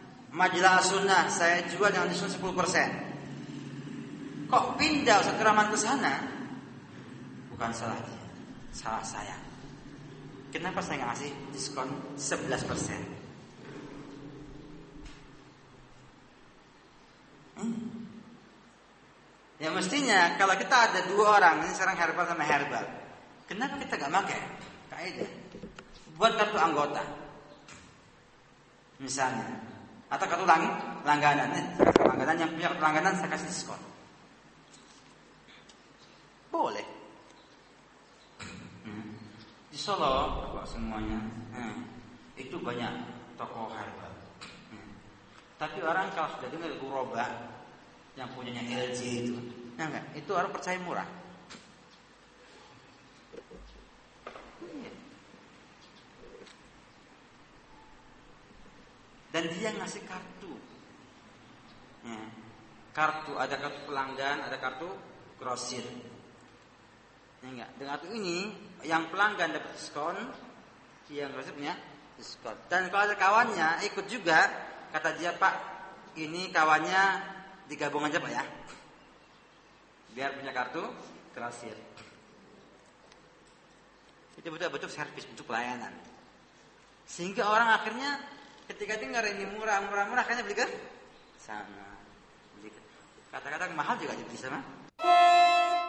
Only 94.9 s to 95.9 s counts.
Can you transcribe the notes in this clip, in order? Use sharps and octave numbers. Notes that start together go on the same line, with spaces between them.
F4 E5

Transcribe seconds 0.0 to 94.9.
Majelis sunnah saya jual dengan diskon 10 persen Kok pindah Ustaz ke sana? Bukan salah dia Salah saya Kenapa saya nggak kasih diskon 11 persen? Hmm? Ya mestinya kalau kita ada dua orang ini sekarang herbal sama herbal, kenapa kita gak pakai kaidah? Buat kartu anggota, misalnya atau kartu lang langganan kartu langganan yang punya kartu langganan saya kasih diskon boleh hmm. di Solo semuanya hmm. itu banyak toko herbal. Tapi orang kalau sudah dengar Guroba yang punyanya LG itu nah enggak itu orang percaya murah dan dia ngasih kartu. Ya. Kartu ada kartu pelanggan, ada kartu grosir. Ya enggak. Dengan kartu ini yang pelanggan dapat diskon, yang grosir punya diskon. Dan kalau ada kawannya ikut juga, kata dia Pak, ini kawannya digabung aja Pak ya. Biar punya kartu grosir. Itu betul-betul servis, bentuk pelayanan. Sehingga orang akhirnya Ketika dengar ini murah, murah, murah, kayaknya beli ke sana. Beli Kata-kata mahal juga dibeli sama